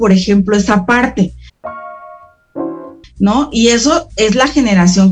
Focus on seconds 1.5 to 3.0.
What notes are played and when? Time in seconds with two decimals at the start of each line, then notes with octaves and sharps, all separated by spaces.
1.64 D#5 F5 C#6 F6
2.55 E3 C#4 D4 E4 F#4 C5